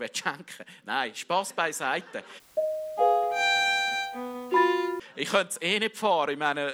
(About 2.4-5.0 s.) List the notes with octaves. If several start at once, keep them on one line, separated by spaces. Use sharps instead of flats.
D#5
G#4 B4 F5 G#5
G5
B3
F4 F#4 B5 A6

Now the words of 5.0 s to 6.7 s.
Ich könnte es eh nicht fahren. Ich meine,